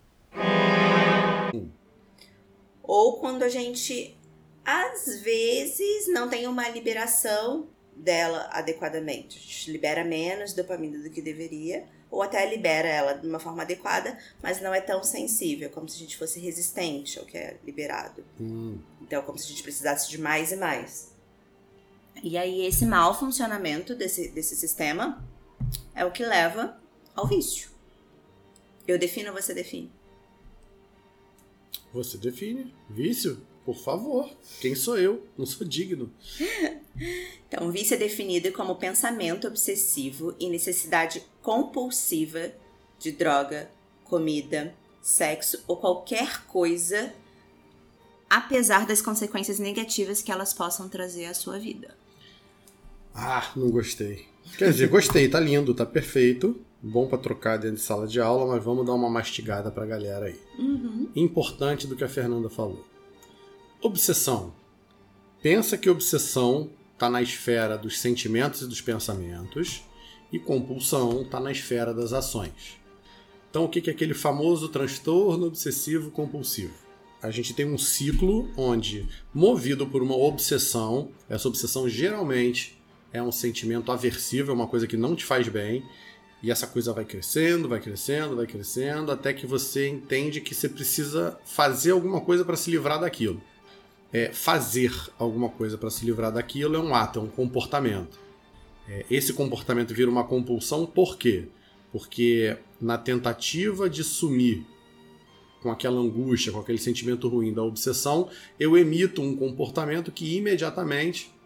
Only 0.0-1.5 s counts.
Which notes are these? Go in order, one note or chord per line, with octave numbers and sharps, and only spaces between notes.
E3 F3 G3 G#3 B3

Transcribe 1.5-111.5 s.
Hum. Ou quando a gente às vezes não tem uma liberação dela adequadamente. A gente libera menos dopamina do que deveria, ou até libera ela de uma forma adequada, mas não é tão sensível, como se a gente fosse resistente ao que é liberado. Hum. Então, como se a gente precisasse de mais e mais. E aí, esse mau funcionamento desse, desse sistema é o que leva ao vício. Eu defino, você define. Você define. Vício? Por favor. Quem sou eu? Não sou digno. Então, vício é definido como pensamento obsessivo e necessidade compulsiva de droga, comida, sexo ou qualquer coisa, apesar das consequências negativas que elas possam trazer à sua vida. Ah, não gostei. Quer dizer, gostei, tá lindo, tá perfeito. Bom pra trocar dentro de sala de aula, mas vamos dar uma mastigada pra galera aí. Uhum. Importante do que a Fernanda falou. Obsessão. Pensa que obsessão tá na esfera dos sentimentos e dos pensamentos, e compulsão tá na esfera das ações. Então, o que é aquele famoso transtorno obsessivo compulsivo? A gente tem um ciclo onde, movido por uma obsessão, essa obsessão geralmente é um sentimento aversivo, é uma coisa que não te faz bem, e essa coisa vai crescendo, vai crescendo, vai crescendo, até que você entende que você precisa fazer alguma coisa para se livrar daquilo. É, fazer alguma coisa para se livrar daquilo é um ato, é um comportamento. É, esse comportamento vira uma compulsão por quê? Porque na tentativa de sumir com aquela angústia, com aquele sentimento ruim da obsessão, eu emito um comportamento que imediatamente,